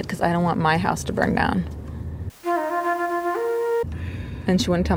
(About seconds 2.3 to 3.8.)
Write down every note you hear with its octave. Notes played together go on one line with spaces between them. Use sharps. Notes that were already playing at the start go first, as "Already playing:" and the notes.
F4
D#4
F4
F4
F4
F4
F4
A#4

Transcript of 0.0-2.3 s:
because I don't want my house to burn down.